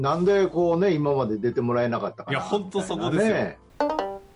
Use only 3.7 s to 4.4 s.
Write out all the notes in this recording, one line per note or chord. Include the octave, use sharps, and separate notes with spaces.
D4
D#4
G3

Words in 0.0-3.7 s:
なんでこうね、今まで出てもらえなかったかな。いや本当そこですよみた